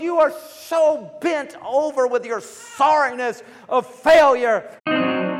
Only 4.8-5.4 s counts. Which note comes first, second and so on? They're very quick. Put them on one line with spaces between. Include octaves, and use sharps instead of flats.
D#4 C4 D4 F#3